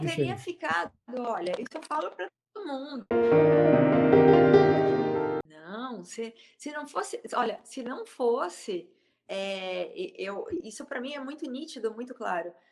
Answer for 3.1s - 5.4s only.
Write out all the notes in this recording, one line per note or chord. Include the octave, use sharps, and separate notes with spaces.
A#3 F4
D#3 D4
D#4
D4
F4
D#4
C3
A#3 F4
D#3 G4
G4
D4 F4
C3 G4
D#4
A#3
A4